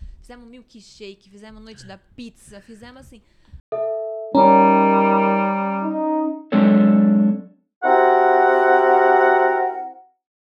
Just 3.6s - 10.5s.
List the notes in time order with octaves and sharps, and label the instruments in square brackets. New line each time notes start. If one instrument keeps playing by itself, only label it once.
[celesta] A4 E5
[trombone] D#3 [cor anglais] G3 [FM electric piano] C#4 [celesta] A#5
[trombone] D#4
[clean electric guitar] F#3 G#3 C4 D4 A4 C#5
[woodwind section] C4 E4 F#4 G4 A#4 F#5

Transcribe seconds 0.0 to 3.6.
Fizemos milkshake, fizemos noite da pizza, fizemos assim.